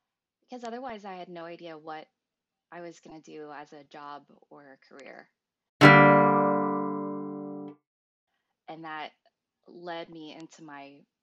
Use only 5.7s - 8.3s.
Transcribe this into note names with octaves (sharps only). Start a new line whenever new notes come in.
D3 G3 A#3